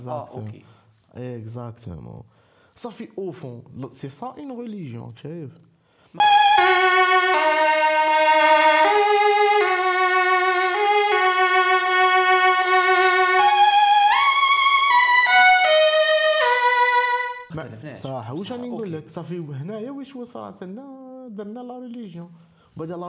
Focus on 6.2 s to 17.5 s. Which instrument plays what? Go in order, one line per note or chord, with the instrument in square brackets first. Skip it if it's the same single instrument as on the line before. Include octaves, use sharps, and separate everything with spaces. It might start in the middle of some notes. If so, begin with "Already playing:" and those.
Already playing: [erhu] G#5
F#4
D#4
D#4
G#4
F#4
G#4
F#4
F#4
F#4
G#5
C#6
B5
F#5
D#5
B4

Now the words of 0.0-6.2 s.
آه أوكي. exactement صافي au fond c'est ça une religion شايف ما